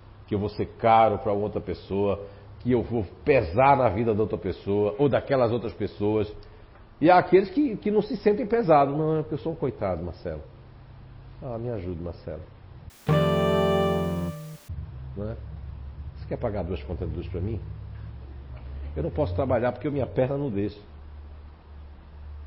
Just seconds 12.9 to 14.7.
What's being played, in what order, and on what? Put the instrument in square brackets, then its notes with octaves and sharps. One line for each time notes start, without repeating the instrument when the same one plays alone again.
[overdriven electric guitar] F2 [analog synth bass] D#3 [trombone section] A3 G4 [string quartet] D5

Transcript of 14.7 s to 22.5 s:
Não é? Você quer pagar duas contas de luz para mim? Eu não posso trabalhar porque minha perna não deixa.